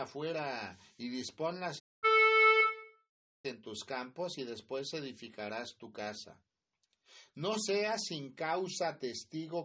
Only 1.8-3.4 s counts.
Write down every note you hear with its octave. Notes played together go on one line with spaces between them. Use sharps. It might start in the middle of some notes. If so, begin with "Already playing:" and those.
A4